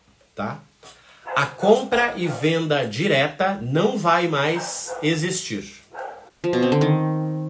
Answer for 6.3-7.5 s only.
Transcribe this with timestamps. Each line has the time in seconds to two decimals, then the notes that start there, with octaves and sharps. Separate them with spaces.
6.44 F3
6.53 B2
6.62 C4
6.72 D3
6.81 D#3